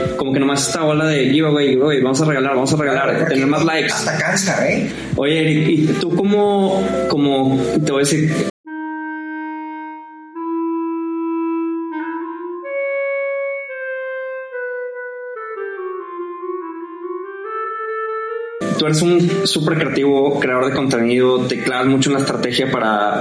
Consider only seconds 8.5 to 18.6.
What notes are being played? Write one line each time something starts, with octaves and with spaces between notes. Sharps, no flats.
D#4
E4
D#4
E4
F4
C#5
C5
B4
B4
A4
G4
F#4
F4
F4
F#4
E4
E4
F4
F#4
G4
A4
A4
A4
A4
A#4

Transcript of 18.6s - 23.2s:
tú eres un súper creativo, creador de contenido, te clavas mucho en la estrategia para,